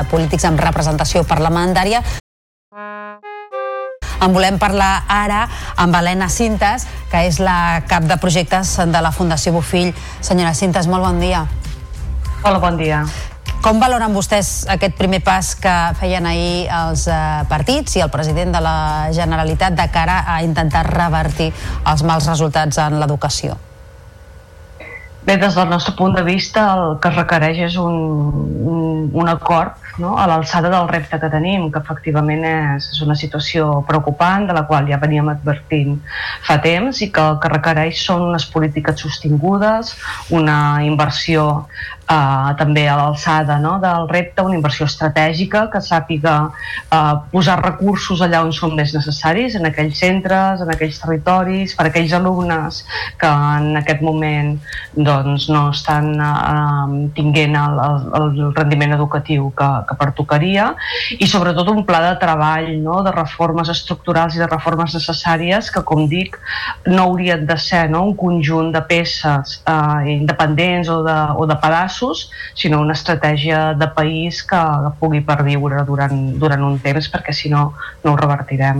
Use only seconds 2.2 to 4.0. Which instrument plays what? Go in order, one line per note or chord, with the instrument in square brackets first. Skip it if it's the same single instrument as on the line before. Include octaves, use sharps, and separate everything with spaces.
[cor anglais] G#3
G#4
[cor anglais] G4 [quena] C5